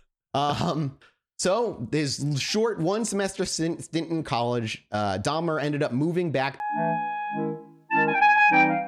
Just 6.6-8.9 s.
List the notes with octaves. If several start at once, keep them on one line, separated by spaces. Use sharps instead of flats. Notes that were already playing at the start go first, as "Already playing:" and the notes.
Already playing: G#5
E3 A3 D4
D#3 G#3 C#4 E4
D#3 G#3 C#4 E4 A5
G#5
G5
G#5
G#5
E3 G3 C4 D#4 G5
F5